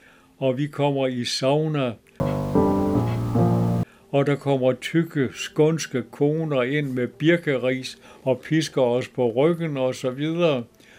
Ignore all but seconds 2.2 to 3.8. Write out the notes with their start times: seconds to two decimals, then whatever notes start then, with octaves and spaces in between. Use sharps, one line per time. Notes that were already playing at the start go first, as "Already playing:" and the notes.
Already playing: G1
2.55 F2 D3 G3
2.95 A#1
3.35 A#2 F3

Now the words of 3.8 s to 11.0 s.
og der kommer tykke, skånske koner ind med birkeris og pisker os på ryggen og så videre.